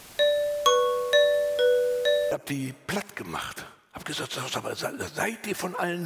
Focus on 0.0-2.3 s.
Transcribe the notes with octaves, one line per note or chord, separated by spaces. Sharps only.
D5
B4 C#6
D5
B4
D5